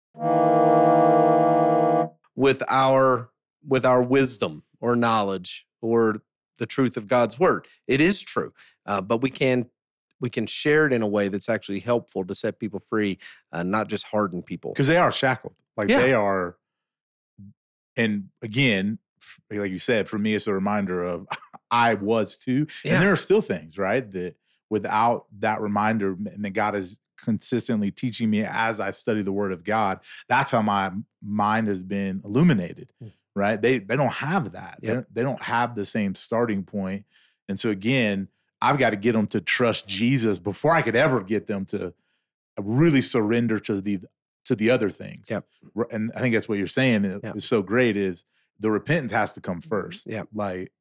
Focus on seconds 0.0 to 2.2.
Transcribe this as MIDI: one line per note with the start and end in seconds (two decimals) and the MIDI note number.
0.17 2.01 51
0.17 2.01 52
0.17 2.01 58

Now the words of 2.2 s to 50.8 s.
with our with our wisdom or knowledge or the truth of God's word. It is true, uh, but we can we can share it in a way that's actually helpful to set people free, uh, not just harden people because they are shackled. Like yeah. they are, and again, like you said, for me, it's a reminder of I was too. Yeah. And there are still things, right, that without that reminder, and that God is consistently teaching me as I study the Word of God, that's how my mind has been illuminated, mm. right? They they don't have that. Yep. They, don't, they don't have the same starting point. And so again, I've got to get them to trust Jesus before I could ever get them to really surrender to the to the other things. Yep. And I think that's what you're saying yep. is so great is the repentance has to come mm-hmm. first. Yeah. Like